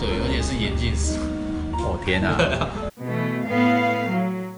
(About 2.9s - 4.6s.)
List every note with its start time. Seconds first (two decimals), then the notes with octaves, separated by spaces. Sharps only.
3.03 B2 E3 A3
3.47 A2 B3 F5
4.10 F#3